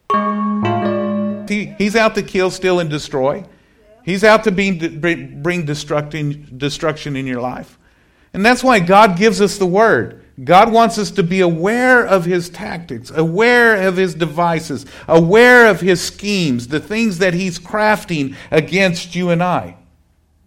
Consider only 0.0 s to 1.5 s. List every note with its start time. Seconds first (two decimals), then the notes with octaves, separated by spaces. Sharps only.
0.10 G#3 G#4 C#6
0.63 A2 F4
0.82 G#3 D5